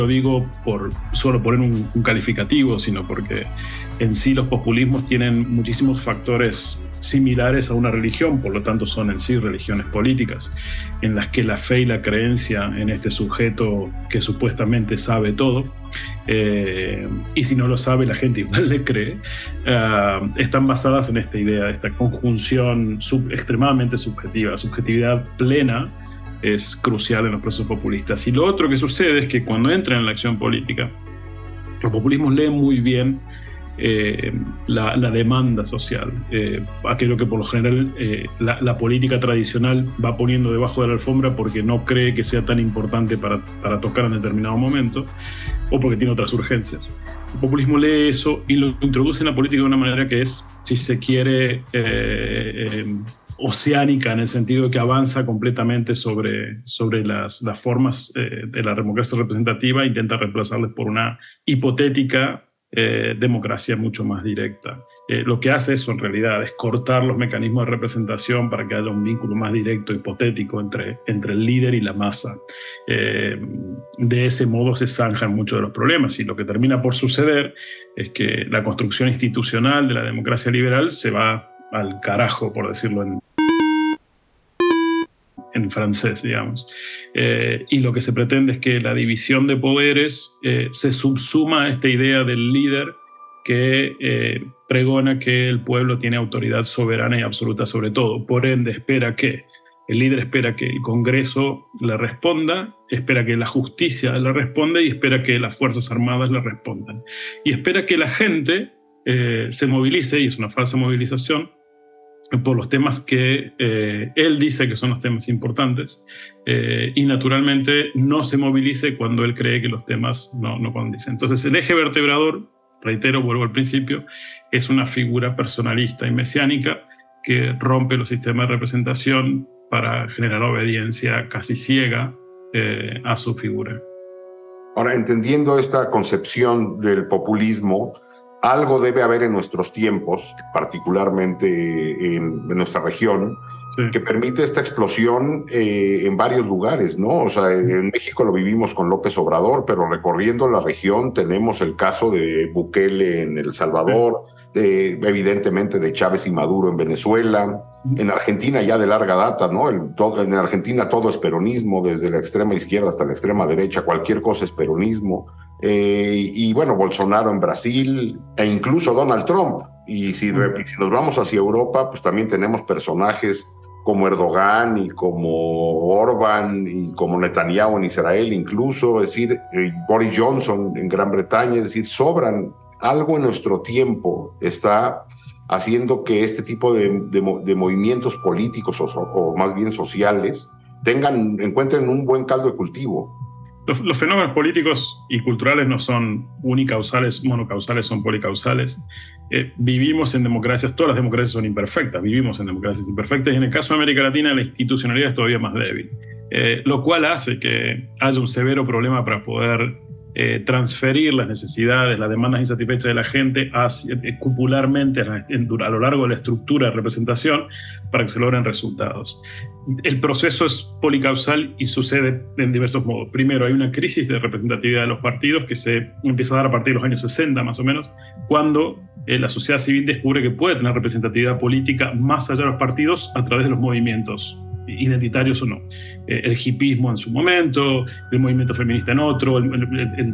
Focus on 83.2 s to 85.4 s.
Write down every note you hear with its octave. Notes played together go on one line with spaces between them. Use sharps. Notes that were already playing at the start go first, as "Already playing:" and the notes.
D#4
E4
D#4
F4
E4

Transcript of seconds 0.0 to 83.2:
lo digo por solo poner un, calificativo, sino porque en sí los populismos tienen muchísimos factores similares a una religión, por lo tanto son en sí religiones políticas, en las que la fe y la creencia en este sujeto que supuestamente sabe todo, eh, y si no lo sabe la gente igual le cree, uh, están basadas en esta idea, de esta conjunción extremadamente subjetiva, subjetividad plena es crucial en los procesos populistas. Y lo otro que sucede es que cuando entran en la acción política, los populismos leen muy bien eh, la, la, demanda social, eh, aquello que por lo general eh, la, la, política tradicional va poniendo debajo de la alfombra porque no cree que sea tan importante para, para tocar en determinado momento o porque tiene otras urgencias. El populismo lee eso y lo introduce en la política de una manera que es, si se quiere, oceánica en el sentido de que avanza completamente sobre, sobre las, las formas eh, de la democracia representativa, intenta reemplazarles por una hipotética eh, democracia mucho más directa. Eh, lo que hace eso en realidad es cortar los mecanismos de representación para que haya un vínculo más directo, hipotético entre, entre el líder y la masa. Eh, de ese modo se zanjan muchos de los problemas y lo que termina por suceder es que la construcción institucional de la democracia liberal se va al carajo, por decirlo